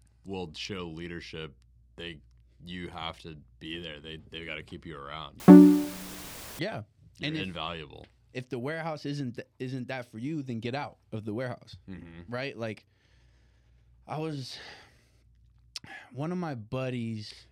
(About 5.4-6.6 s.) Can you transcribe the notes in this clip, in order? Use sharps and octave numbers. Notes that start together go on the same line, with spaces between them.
F#3 D4